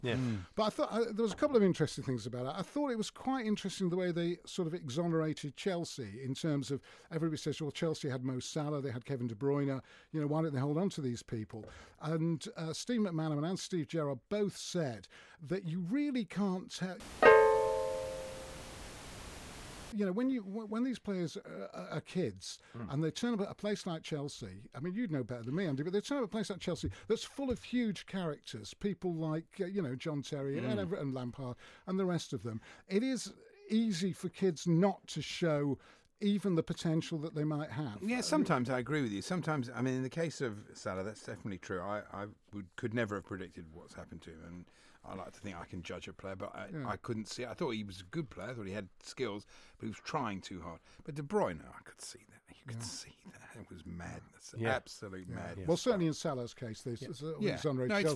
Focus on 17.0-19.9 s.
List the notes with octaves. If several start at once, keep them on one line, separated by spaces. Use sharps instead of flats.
A4 C5 C#5 D#5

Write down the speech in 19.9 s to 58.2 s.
You know, when you when these players are, are kids Mm. and they turn up at a place like Chelsea. I mean, you'd know better than me, Andy, but they turn up at a place like Chelsea that's full of huge characters, people like uh, you know John Terry Mm. and, and Lampard and the rest of them. It is easy for kids not to show even the potential that they might have. Yeah, sometimes I agree with you. Sometimes, I mean, in the case of Salah, that's definitely true. I, I would, could never have predicted what's happened to him, and I like to think I can judge a player, but I, I couldn't see. I thought he was a good player. I thought he had skills, but he was trying too hard. But De Bruyne, I could see that. You could see that. It was madness, Yeah. absolute madness. Well, certainly in Salah's case, there's, there's a- Yeah. No, it's Chelsea.